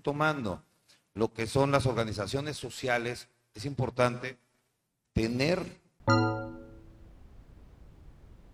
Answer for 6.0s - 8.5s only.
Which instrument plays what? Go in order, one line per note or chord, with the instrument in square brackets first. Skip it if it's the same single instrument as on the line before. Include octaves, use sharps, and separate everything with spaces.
[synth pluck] A2 B3 F6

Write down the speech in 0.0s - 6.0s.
tomando. Lo que son las organizaciones sociales, es importante tener